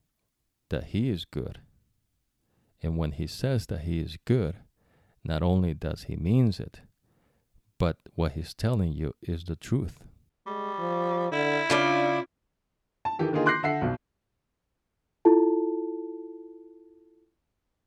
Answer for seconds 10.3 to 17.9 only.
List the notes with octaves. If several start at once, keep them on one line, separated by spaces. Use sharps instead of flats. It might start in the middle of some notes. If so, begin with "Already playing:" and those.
G3 G#3
F3
D3 E4
C#3 D4 F4 D5
A5
D#3 E3 G4 A4
D3 D#3 A#3 D#4 F4 G#4
C6 D6 F#6 G6 A#6 C7
D3 A4 E5 F#5 C7
B1 B2
E4 F4 A4 A5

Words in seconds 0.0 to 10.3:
that he is good. And when he says that he is good, not only does he means it, but what he's telling you is the truth.